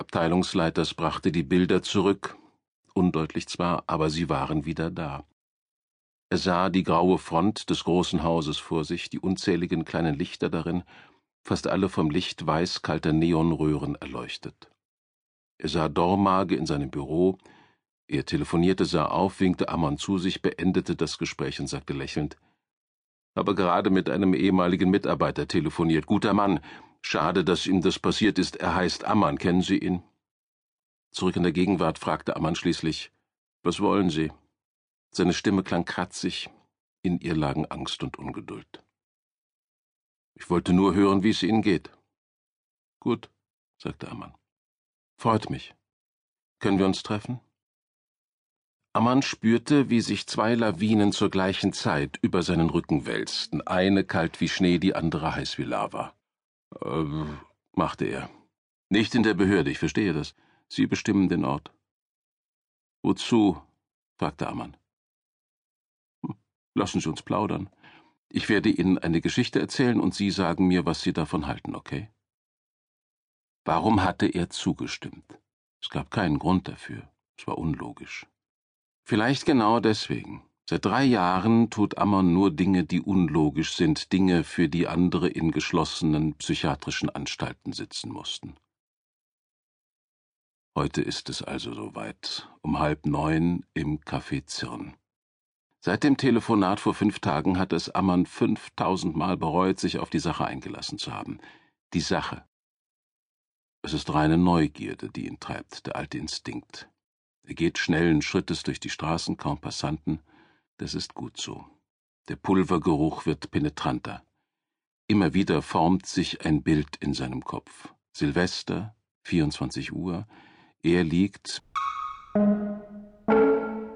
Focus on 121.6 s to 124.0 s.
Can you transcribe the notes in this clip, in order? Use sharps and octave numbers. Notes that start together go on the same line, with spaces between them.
C#6 D#6
G#3
A3 C#4 A4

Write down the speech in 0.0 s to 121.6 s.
Abteilungsleiters brachte die Bilder zurück, undeutlich zwar, aber sie waren wieder da. Er sah die graue Front des großen Hauses vor sich, die unzähligen kleinen Lichter darin, fast alle vom Licht weiß kalter Neonröhren erleuchtet. Er sah Dormage in seinem Büro, er telefonierte, sah auf, winkte Ammann zu sich, beendete das Gespräch und sagte lächelnd, aber gerade mit einem ehemaligen Mitarbeiter telefoniert. Guter Mann, Schade, dass ihm das passiert ist. Er heißt Ammann. Kennen Sie ihn? Zurück in der Gegenwart fragte Ammann schließlich, was wollen Sie? Seine Stimme klang kratzig, in ihr lagen Angst und Ungeduld. Ich wollte nur hören, wie es Ihnen geht. Gut, sagte Ammann. Freut mich. Können wir uns treffen? Ammann spürte, wie sich zwei Lawinen zur gleichen Zeit über seinen Rücken wälzten, eine kalt wie Schnee, die andere heiß wie Lava. Äh, machte er. Nicht in der Behörde, ich verstehe das. Sie bestimmen den Ort. Wozu? fragte Ammann. Hm, lassen Sie uns plaudern. Ich werde Ihnen eine Geschichte erzählen und Sie sagen mir, was Sie davon halten, okay? Warum hatte er zugestimmt? Es gab keinen Grund dafür. Es war unlogisch. Vielleicht genau deswegen. Seit drei Jahren tut Ammon nur Dinge, die unlogisch sind, Dinge, für die andere in geschlossenen psychiatrischen Anstalten sitzen mussten. Heute ist es also soweit, um halb neun im Café Zirn. Seit dem Telefonat vor fünf Tagen hat es Ammann fünftausendmal bereut, sich auf die Sache eingelassen zu haben. Die Sache. Es ist reine Neugierde, die ihn treibt, der alte Instinkt. Er geht schnellen Schrittes durch die Straßen, kaum Passanten, das ist gut so. Der Pulvergeruch wird penetranter. Immer wieder formt sich ein Bild in seinem Kopf. Silvester, 24 Uhr, er liegt